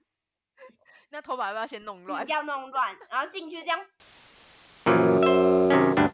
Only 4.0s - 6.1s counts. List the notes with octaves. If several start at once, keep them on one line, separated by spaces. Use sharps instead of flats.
F#2 A#2 E3 F3
C5 E5
C3 D#3 C#4
D2 G2 D4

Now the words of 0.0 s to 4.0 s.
那头发要不要先弄乱？要弄乱，然后进去这样